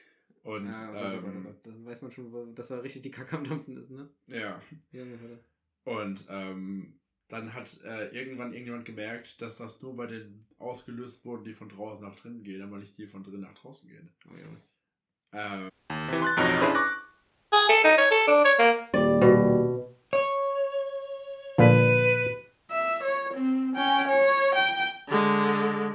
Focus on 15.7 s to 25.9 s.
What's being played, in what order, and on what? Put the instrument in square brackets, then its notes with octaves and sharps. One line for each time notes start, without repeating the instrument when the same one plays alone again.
[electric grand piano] D#2
C3 E3
C6 F#6 A6
A1 F2 B2 D#4 C#5 A#6
C#4 D4 E4 G#4 B4 C5
C#6 D6 F#6 A#6
[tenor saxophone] G#4
A4
D#4
C#5
A4
D4
C#5
A#3
[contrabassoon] D#1 [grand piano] G3 [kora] D5
[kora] B2
[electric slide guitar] C#5
[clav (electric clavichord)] A#2 D3 F3 [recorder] B4
[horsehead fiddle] E5
C#5
C4
C#4 G5
C#5
G5
[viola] D3 G#3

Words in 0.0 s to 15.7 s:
Und ja, ähm, warte, dann weiß man schon, dass da richtig die Kacke am Dampfen ist, ne? Ja. ja und ähm, dann hat äh, irgendwann irgendjemand gemerkt, dass das nur bei den ausgelöst wurden, die von draußen nach drinnen gehen, aber nicht die von drinnen nach draußen gehen. Oh, ja.